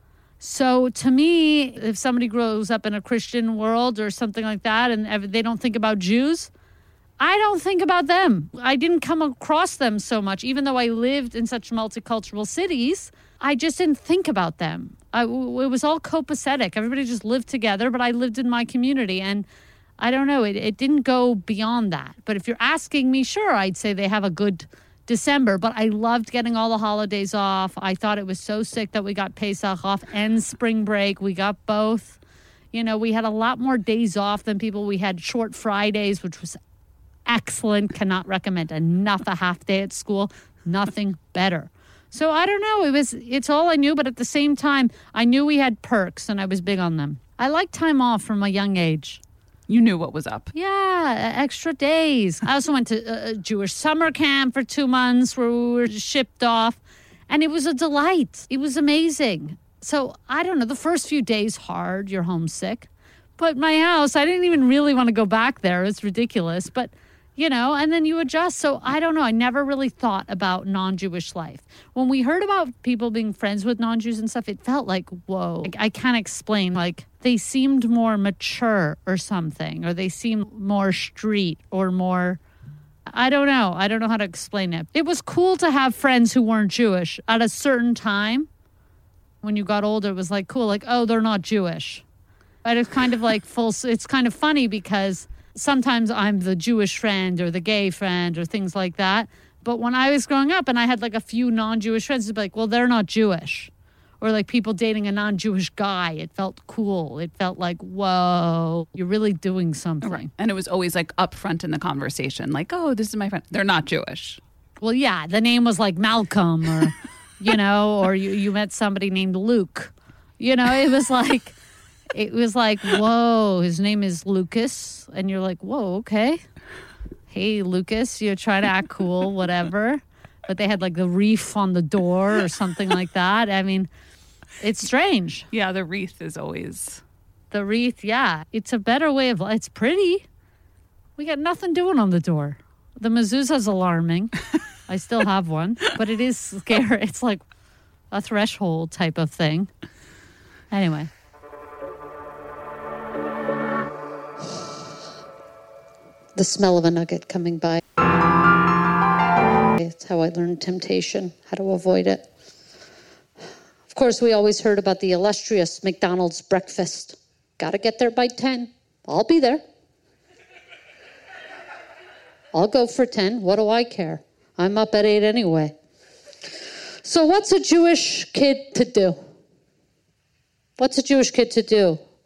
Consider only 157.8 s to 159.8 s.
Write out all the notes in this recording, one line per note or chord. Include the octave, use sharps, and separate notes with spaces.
F2 C3 E3 C6 E6
B5 D6
D6 F6
C6 E6
B5 D6
G5 B5
F5 A5
E2 B2 A3 G5 B5
G5 B5